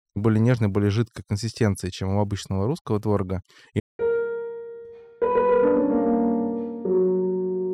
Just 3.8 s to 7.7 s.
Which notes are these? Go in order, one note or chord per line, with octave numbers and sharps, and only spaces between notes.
A#4
B4
B4
A#4
D4
C#4
A#3
A#3
F#3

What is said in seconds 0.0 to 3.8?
более нежной, более жидкой консистенции, чем у обычного русского творога. И